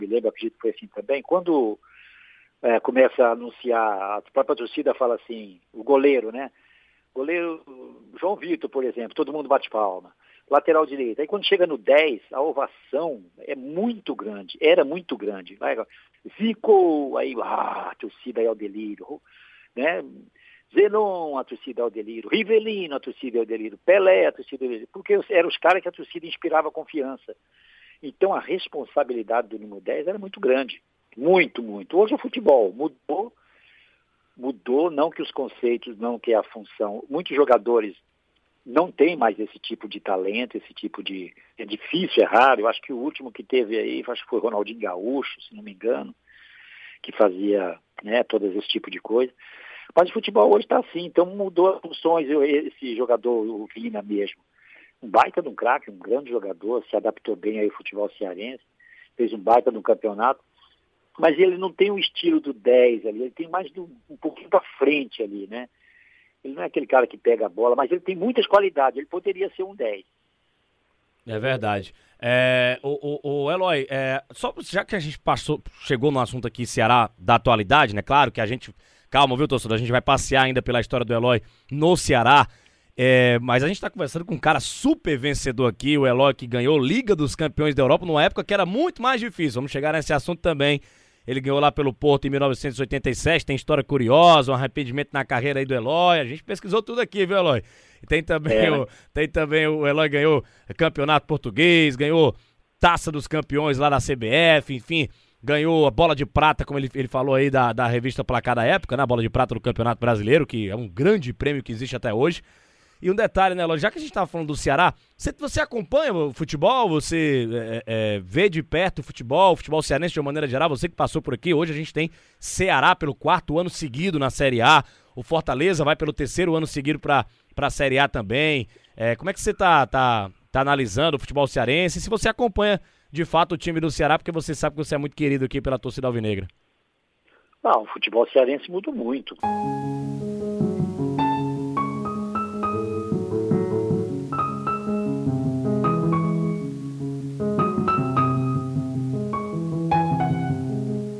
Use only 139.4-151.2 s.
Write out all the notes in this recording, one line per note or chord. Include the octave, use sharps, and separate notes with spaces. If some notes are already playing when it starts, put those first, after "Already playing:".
G#3 G#5
C#3
C#3
G#3
G#3
G#3
F#3
F#3
C#3
C#3 A5
C#3
C#3
G#3 C#6
G#3
D#6
G#3
G#3 E6
G#3
D#6
A2
A2
F#3
A2
F#3
A2
F#3
C#3
C#3 E6
D#6
G#3
G#3 E6
G#3
C#3
C3
C3
G#3
E3 D#6
E3
C#6
G#3
G#3
C#3
C#3
C#3
C#3
G#3
F#3 D#6
F#3
E6
C3
C3 D#6
C3
C3
C3
C3
G#3
G#3 C#6
E3
E3
E3 G#5
C3
F#5
C3
C3
G#3
G#3